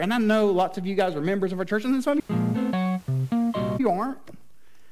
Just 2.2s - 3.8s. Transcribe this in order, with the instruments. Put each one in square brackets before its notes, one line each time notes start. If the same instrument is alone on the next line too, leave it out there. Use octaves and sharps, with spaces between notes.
[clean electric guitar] A#2 F3 G#3
A3 B3 C4
F#3 C#5 F#5
C3
A#3
C2 A#2 G3 F#4 D#5 C6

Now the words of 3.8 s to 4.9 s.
you aren't.